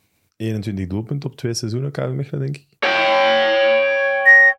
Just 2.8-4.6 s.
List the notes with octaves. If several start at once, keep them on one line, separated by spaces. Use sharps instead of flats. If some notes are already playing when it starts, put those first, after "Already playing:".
C#5 G5
A#6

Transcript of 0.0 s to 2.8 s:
21 doelpunten op twee seizoenen KV Mechelen, denk ik.